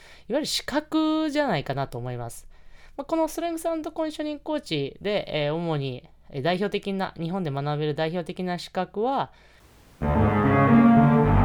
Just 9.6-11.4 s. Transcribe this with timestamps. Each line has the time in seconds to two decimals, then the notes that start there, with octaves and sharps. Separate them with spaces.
10.02 D2
10.16 G#2
10.44 C#3
10.69 A#3
10.97 D3
11.24 G1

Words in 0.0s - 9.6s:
いわゆる資格じゃないかなと思います。まあ、このストレングスコンディショニングコーチで、えー、主に代表的な、日本で学べる代表的な資格は、